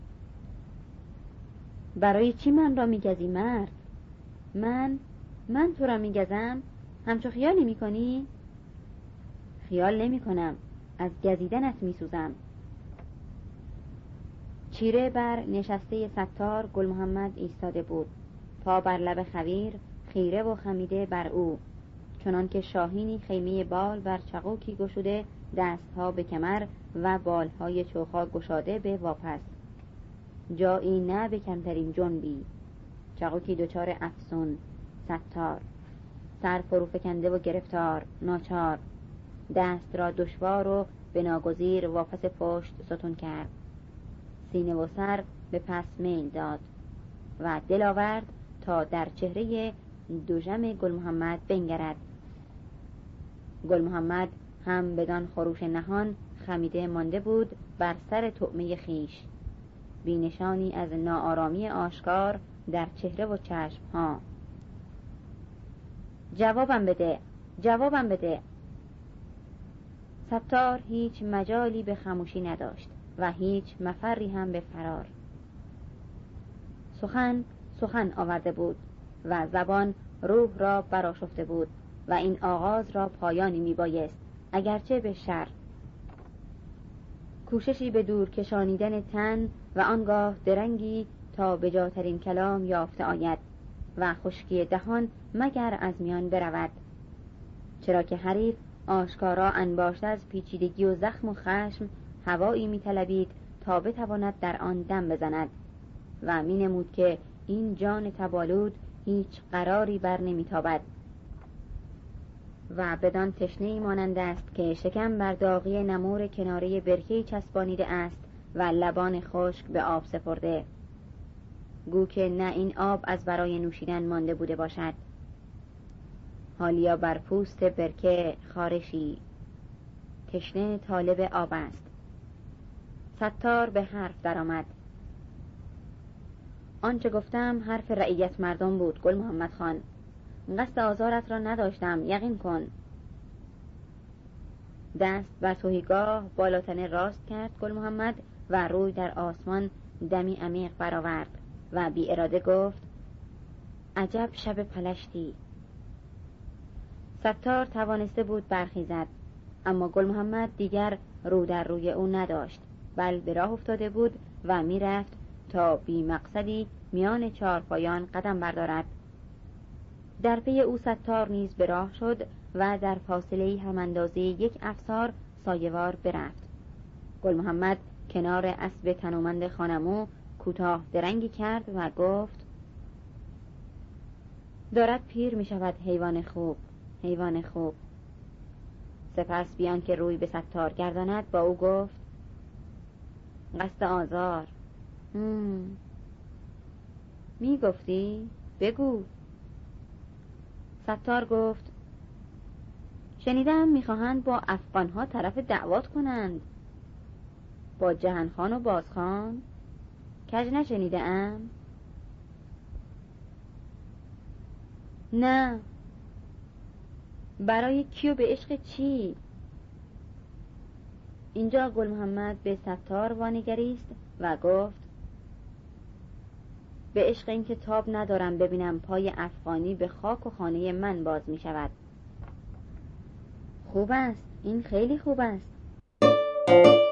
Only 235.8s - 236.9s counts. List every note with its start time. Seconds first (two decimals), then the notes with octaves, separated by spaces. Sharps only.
236.02 D5
236.47 F3
236.64 D5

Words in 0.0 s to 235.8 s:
برای چی من را میگزی مرد؟ من من تو را میگزم؟ همچو خیالی می‌کنی خیال نمی کنم از گزیدنت میسوزم. چیره بر نشسته ستار گل محمد ایستاده بود. پا بر لب خویر خیره و خمیده بر او. چنان که شاهینی خیمه بال بر چقوکی گشوده دستها به کمر و بالهای چوخا گشاده به واپس. جایی نه به کمترین جنبی. چقوکی دچار افسون ستار. سر فروفکنده و گرفتار ناچار. دست را دشوار و به ناگزیر واپس پشت ستون کرد. سینه و سر به پس میل داد و دل آورد تا در چهره دوژم گل محمد بنگرد. گل محمد هم بدان خروش نهان خمیده مانده بود بر سر طعمه خیش. بینشانی از ناآرامی آشکار در چهره و چشم ها جوابم بده جوابم بده. ستار هیچ مجالی به خموشی نداشت و هیچ مفری هم به فرار. سخن سخن آورده بود و زبان روح را براشفته بود و این آغاز را پایانی می بایست اگرچه به شر. کوششی به دور کشانیدن تن و آنگاه درنگی تا به جاترین کلام یافته آید و خشکی دهان مگر از میان برود. چرا که حریف آشکارا انباشت از پیچیدگی و زخم و خشم هوایی میطلبید تا بتواند در آن دم بزند و می نمود که این جان تبالود هیچ قراری بر نمیتابد. و بدان تشنه مانند است که شکم بر داغی نمور کناره برکه چسبانیده است و لبان خشک به آب سپرده. گو که نه این آب از برای نوشیدن مانده بوده باشد. حالیا بر پوست برکه خارشی. تشنه طالب آب است. ستار به حرف درآمد. آنچه گفتم حرف رعیت مردم بود گل محمد خان. قصد آزارت را نداشتم یقین کن. دست بر توهیگاه بالاتنه راست کرد گل محمد. و روی در آسمان دمی عمیق برآورد و بی اراده گفت عجب شب پلشتی. ستار توانسته بود برخیزد اما گل محمد دیگر رو در روی او نداشت بل به راه افتاده بود و می‌رفت تا بی مقصدی میان چارپایان قدم بردارد. در پی او ستار نیز به راه شد و در فاصله هم اندازه یک افسار سایوار برفت. گل محمد کنار اسب تنومند خانمو کوتاه درنگی کرد و گفت دارد پیر می شود حیوان خوب حیوان خوب. سپس بیان که روی به ستار گرداند با او گفت قصد آزار. می گفتی؟ بگو. ستار گفت شنیدم می‌خواهند با افغانها طرف دعوات کنند. با جهنخان و بازخان کج نشنیده ام؟ نه. برای کیو؟ به عشق چی؟ اینجا گل محمد به ستار وانگریست و گفت به عشق این کتاب ندارم ببینم پای افغانی به خاک و خانه من باز می شود خوب است. این خیلی خوب است.